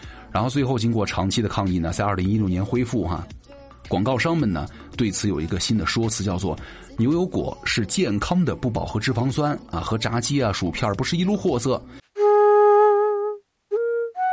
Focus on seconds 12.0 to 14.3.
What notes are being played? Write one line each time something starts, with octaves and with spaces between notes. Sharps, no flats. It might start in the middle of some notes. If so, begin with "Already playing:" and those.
G#4
G#4
A#4
F#5